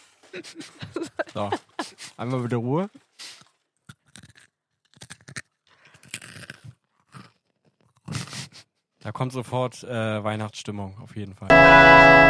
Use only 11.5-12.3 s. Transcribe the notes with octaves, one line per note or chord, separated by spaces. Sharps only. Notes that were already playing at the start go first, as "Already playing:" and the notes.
Already playing: C#3 E3 B3 E4
B4